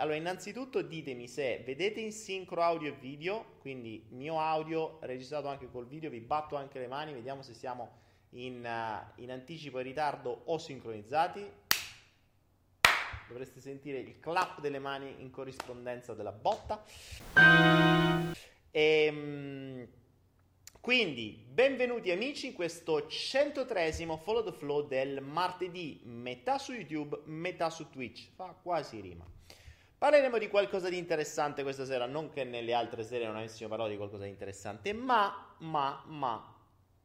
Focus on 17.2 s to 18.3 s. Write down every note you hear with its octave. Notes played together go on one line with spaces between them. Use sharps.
E3 D#4 F4 F#5 G6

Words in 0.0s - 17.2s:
Allora, innanzitutto ditemi se vedete in sincro audio e video, quindi mio audio registrato anche col video, vi batto anche le mani, vediamo se siamo in, uh, in anticipo e ritardo o sincronizzati. Dovreste sentire il clap delle mani in corrispondenza della botta.